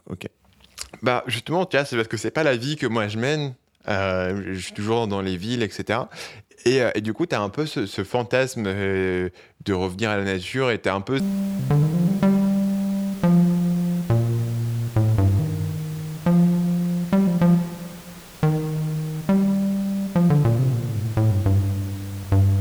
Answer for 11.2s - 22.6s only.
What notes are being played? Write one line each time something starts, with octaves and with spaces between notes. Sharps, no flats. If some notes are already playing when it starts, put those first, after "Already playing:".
Already playing: G3
C3
D3
D#3
F3
G3
G3
F3
A#2
A2
G2
D#3
F3
G3
F3
F3
D#3
G3
F3
D3
A#2
C3
A#2
A2
G2
A2
A2
G2
G2
G2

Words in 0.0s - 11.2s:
Ok. Bah justement, tu vois, c'est parce que c'est pas la vie que moi je mène. Euh, je suis toujours dans les villes, etc. Et, euh, et du coup, tu as un peu ce, ce fantasme euh, de revenir à la nature et tu as un peu.